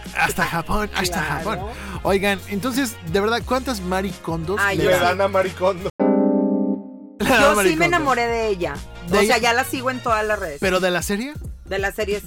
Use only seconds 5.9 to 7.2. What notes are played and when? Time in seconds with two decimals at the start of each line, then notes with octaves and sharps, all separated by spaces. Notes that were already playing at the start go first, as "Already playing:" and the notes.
6.00 G3 G#3 C4 D4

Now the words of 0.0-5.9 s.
Hasta Japón, hasta Claro. Japón. Oigan, entonces, de verdad, ¿cuántas maricondos Ay, le yo dan? a Maricondo.